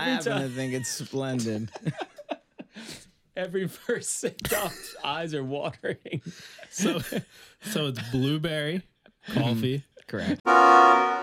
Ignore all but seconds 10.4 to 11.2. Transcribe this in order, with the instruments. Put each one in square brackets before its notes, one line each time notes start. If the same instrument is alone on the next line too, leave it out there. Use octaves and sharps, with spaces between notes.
[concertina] B3 C#4 F4 F#4 A#4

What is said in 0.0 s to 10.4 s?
I happen time, to think it's splendid. every first sip, Dom's eyes are watering. So, so it's blueberry coffee, mm-hmm. Correct.